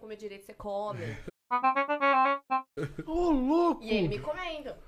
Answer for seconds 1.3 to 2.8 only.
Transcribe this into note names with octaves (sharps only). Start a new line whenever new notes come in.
B3
C4
C#4
D4
C#4
C4
C#4
C4